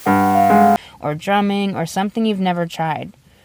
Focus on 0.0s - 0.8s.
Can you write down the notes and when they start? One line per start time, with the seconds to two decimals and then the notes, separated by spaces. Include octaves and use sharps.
0.06 G2 F#5
0.35 F5
0.50 G#3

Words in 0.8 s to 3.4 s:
or drumming or something you've never tried.